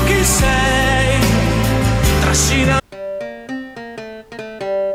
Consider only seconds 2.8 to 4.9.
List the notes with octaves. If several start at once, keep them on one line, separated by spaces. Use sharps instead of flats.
G3
A#3
C4
A#3
A3
A#3
A3
G3